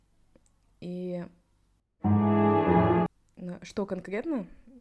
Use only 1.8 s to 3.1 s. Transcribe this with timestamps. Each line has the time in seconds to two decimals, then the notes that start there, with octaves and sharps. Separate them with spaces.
2.04 G#2 E3 A3 D4 G#4
2.66 F2
2.77 A2
2.87 F3